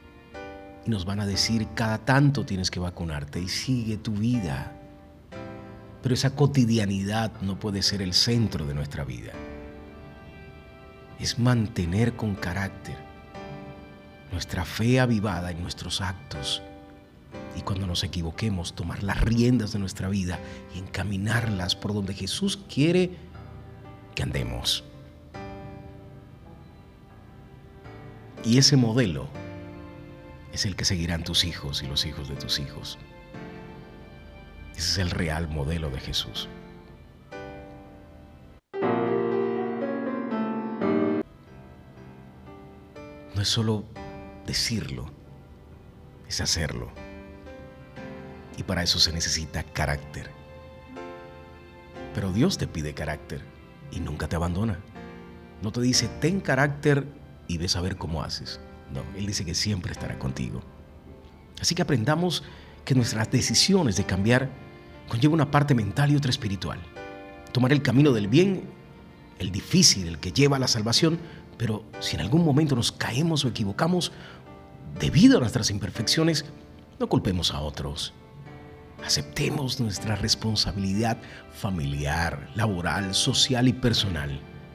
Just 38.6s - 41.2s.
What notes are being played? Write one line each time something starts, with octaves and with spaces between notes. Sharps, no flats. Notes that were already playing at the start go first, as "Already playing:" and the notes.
G4
C2 A#2 F3 F#4
G4
G4
F#4
C#4
C4
A3
A#1 G#2 D#3 G3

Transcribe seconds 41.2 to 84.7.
No es solo decirlo, es hacerlo. Y para eso se necesita carácter. Pero Dios te pide carácter y nunca te abandona. No te dice, ten carácter y ves a ver cómo haces. No, Él dice que siempre estará contigo. Así que aprendamos que nuestras decisiones de cambiar conllevan una parte mental y otra espiritual tomar el camino del bien, el difícil, el que lleva a la salvación, pero si en algún momento nos caemos o equivocamos debido a nuestras imperfecciones, no culpemos a otros. Aceptemos nuestra responsabilidad familiar, laboral, social y personal